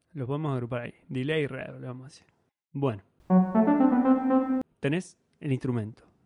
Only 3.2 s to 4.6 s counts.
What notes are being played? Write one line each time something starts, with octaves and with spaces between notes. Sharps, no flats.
F#3
A3
D4
C4
B3
C4
C4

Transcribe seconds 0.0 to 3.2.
los podemos agrupar ahí. Delay, reverb, vamos a decir. Bueno,